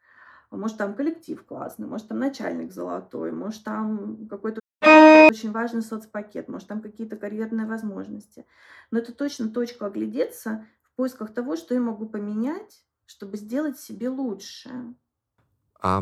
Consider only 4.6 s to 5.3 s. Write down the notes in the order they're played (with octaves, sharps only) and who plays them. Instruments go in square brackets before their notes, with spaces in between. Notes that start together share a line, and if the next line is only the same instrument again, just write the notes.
[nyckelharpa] D#4 [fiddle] D#6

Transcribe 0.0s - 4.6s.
Может, там коллектив классный, может, там начальник золотой, может, там какой-то